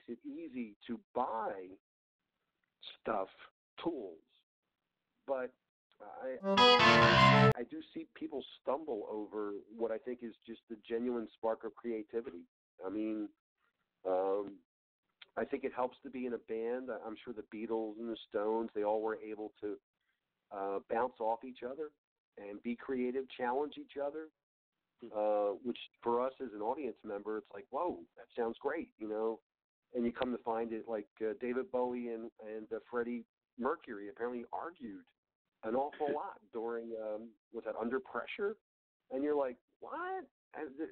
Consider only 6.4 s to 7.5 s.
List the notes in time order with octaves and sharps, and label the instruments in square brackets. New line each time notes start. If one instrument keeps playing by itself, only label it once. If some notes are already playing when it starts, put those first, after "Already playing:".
[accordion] G3
[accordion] B3 B5 [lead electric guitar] G#4
[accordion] A#2 F4 [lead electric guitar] D#3 A3
[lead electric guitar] C2
[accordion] C6
A4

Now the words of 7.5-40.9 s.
I do see people stumble over what I think is just the genuine spark of creativity. I mean, um, I think it helps to be in a band. I'm sure the Beatles and the Stones, they all were able to uh, bounce off each other and be creative, challenge each other. Uh, which for us as an audience member, it's like, whoa, that sounds great, you know. And you come to find it like uh, David Bowie and and uh, Freddie Mercury apparently argued an awful lot during um, was that Under Pressure, and you're like, what? Uh,